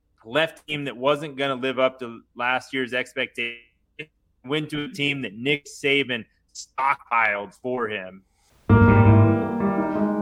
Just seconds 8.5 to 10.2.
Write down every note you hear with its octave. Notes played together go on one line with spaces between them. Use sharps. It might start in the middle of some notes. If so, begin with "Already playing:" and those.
G#2 A#3
G2
G#2 G3
G#2 E4
E3
A#3
G3
D#4
G#3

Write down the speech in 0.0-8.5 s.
left team that wasn't going to live up to last year's expectation, went to a team that Nick Saban stockpiled for him,